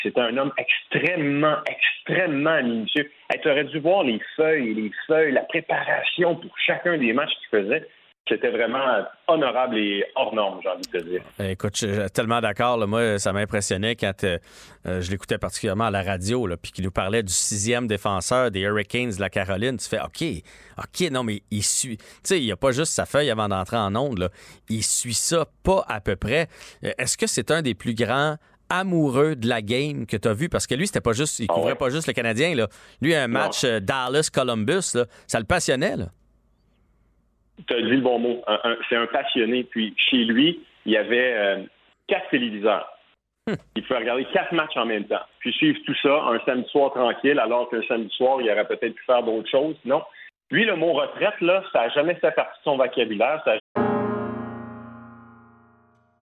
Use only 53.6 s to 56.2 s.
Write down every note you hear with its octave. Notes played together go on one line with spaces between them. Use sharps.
F2 A#2 G#3 D5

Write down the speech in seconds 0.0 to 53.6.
C'était un homme extrêmement, extrêmement minutieux. Tu aurais dû voir les feuilles, les feuilles, la préparation pour chacun des matchs qu'il faisait c'était vraiment honorable et hors norme, j'ai envie de te dire. Eh, écoute, je suis tellement d'accord. Moi, ça m'impressionnait quand euh, euh, je l'écoutais particulièrement à la radio, puis qu'il nous parlait du sixième défenseur des Hurricanes de la Caroline. Tu fais OK, OK, non, mais il suit. Tu sais, il n'y a pas juste sa feuille avant d'entrer en onde. Là. Il suit ça pas à peu près. Euh, est-ce que c'est un des plus grands amoureux de la game que tu as vu? Parce que lui c'était pas juste il ah couvrait pas juste le Canadien là. Lui un match Dallas Columbus ça le passionnait là tu as dit le bon mot. c'est un passionné. Puis chez lui, il y avait euh, quatre téléviseurs. Hmm. Il pouvait regarder quatre matchs en même temps. Puis suivre tout ça un samedi soir tranquille, alors qu'un samedi soir, il aurait peut-être pu faire d'autres choses. Non. Lui, le mot retraite, là, ça n'a jamais fait partie de son vocabulaire, ça n'a